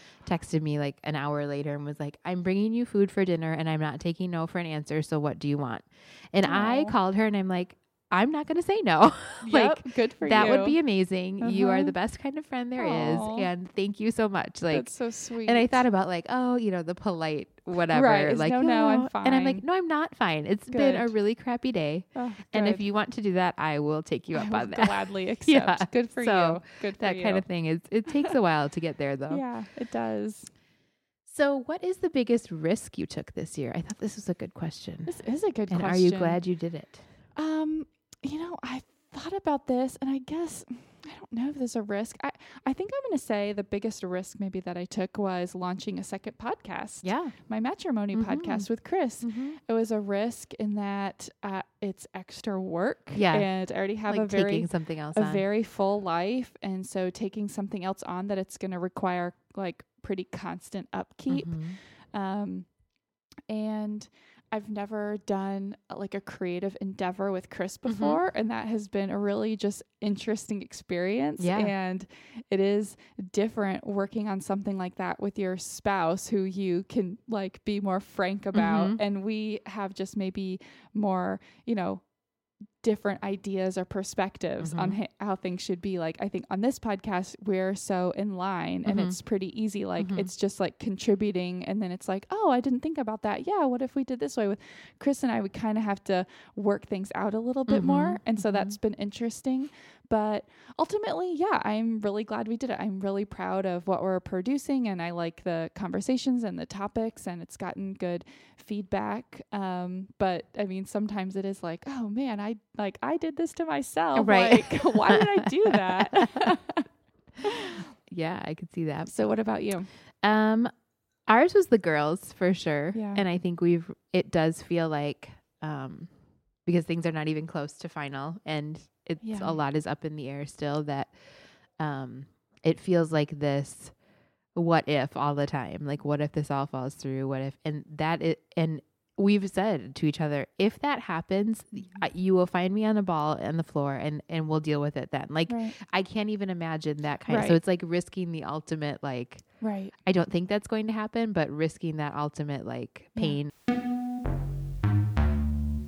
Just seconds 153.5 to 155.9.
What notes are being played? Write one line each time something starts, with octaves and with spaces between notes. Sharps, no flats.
B3
F#1
G#2
D2